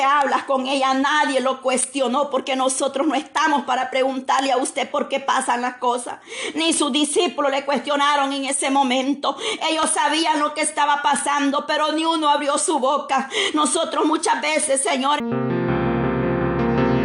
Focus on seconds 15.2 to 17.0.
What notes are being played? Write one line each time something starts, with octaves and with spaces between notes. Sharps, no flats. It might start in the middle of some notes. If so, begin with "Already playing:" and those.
Already playing: A#3
C3
F3
C#2
A#3
C3
F3
C#2
A#3
C3